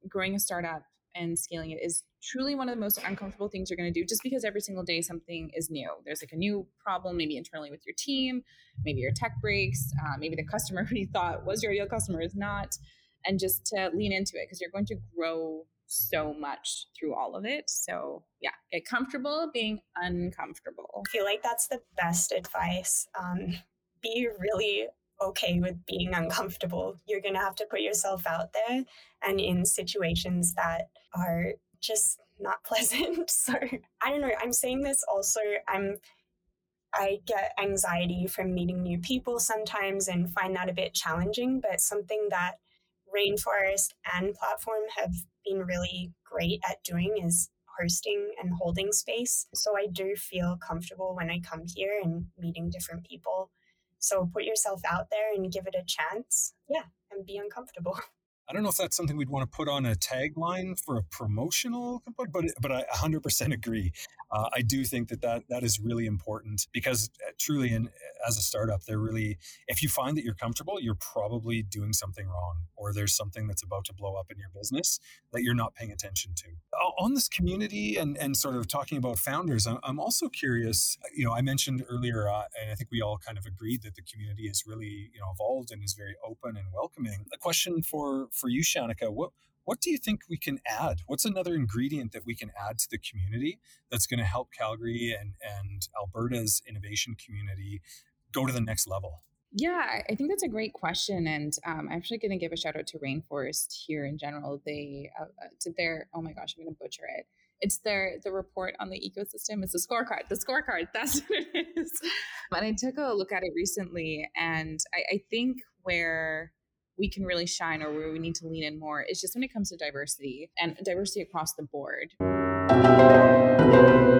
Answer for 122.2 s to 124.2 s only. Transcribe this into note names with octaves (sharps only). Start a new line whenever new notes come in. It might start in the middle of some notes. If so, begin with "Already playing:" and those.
Already playing: F#2 D#3 G3
B2 G3 C4 E5 G5
E5 G5
C5
D#5
C5
C2 B2 A3 C4 B4
C5
B4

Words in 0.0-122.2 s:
Growing a startup and scaling it is truly one of the most uncomfortable things you're going to do just because every single day something is new. There's like a new problem maybe internally with your team maybe your tech breaks uh, maybe the customer who you thought was your ideal customer? Is not. And just to lean into it because you're going to grow so much through all of it. So yeah get comfortable being uncomfortable. I feel like that's the best advice. Um, be really okay with being uncomfortable. You're going to have to put yourself out there and in situations that are just not pleasant. so I don't know. I'm saying this also. I'm I get anxiety from meeting new people sometimes and find that a bit challenging, but something that Rainforest and Platform have been really great at doing is hosting and holding space. So I do feel comfortable when I come here and meeting different people. So put yourself out there and give it a chance. Yeah, and be uncomfortable. I don't know if that's something we'd want to put on a tagline for a promotional, but but I 100% agree. Uh, I do think that, that that is really important because uh, truly, in, as a startup, they're really if you find that you're comfortable, you're probably doing something wrong, or there's something that's about to blow up in your business that you're not paying attention to. On this community and and sort of talking about founders, I'm also curious. You know, I mentioned earlier, uh, and I think we all kind of agreed that the community is really you know evolved and is very open and welcoming. A question for for you, Shanika, what What do you think we can add? What's another ingredient that we can add to the community that's going to help Calgary and, and Alberta's innovation community go to the next level? Yeah, I think that's a great question, and um, I'm actually going to give a shout out to Rainforest here in general. They uh, uh did their oh my gosh, I'm going to butcher it. It's their the report on the ecosystem. It's the scorecard. The scorecard. That's what it is. And I took a look at it recently, and I, I think where we can really shine or where we need to lean in more is just when it comes to diversity and diversity across the board.